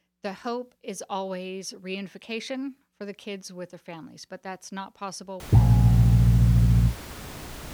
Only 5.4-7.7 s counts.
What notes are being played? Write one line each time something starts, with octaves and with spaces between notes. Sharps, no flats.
A#1 A2 C3